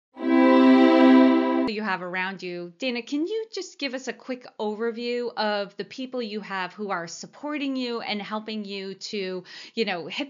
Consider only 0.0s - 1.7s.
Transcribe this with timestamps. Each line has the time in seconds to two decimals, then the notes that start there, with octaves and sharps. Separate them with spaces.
0.20 C4 E4 G4